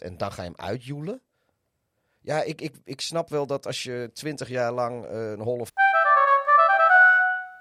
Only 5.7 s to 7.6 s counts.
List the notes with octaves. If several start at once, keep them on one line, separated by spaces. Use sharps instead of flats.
G5
E5
D5
C#5
C#5
D5
E5
G5
E5
F#5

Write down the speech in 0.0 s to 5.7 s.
En dan ga je hem uitjoelen. Ja, ik, ik, ik snap wel dat als je twintig jaar lang een Hall of